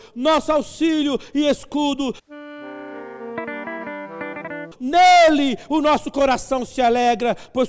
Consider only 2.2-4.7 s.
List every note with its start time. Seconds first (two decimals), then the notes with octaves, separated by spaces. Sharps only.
2.29 D4
2.58 C3
2.88 A#3
3.17 A#3
3.38 E4
3.47 G3 D4
3.67 E4
3.77 G3
3.87 D4
4.06 E3
4.21 D4
4.36 E3 D4
4.45 E4
4.50 D4